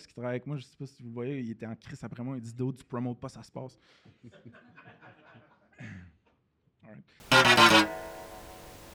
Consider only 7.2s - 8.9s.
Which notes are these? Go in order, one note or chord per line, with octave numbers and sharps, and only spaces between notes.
B2
A#2
A2
G#2